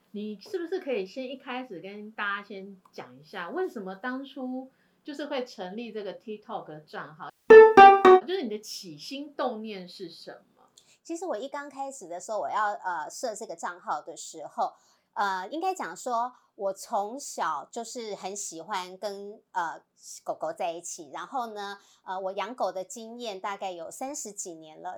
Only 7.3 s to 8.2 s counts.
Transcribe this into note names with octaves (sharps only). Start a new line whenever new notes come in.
A4
G4
F#4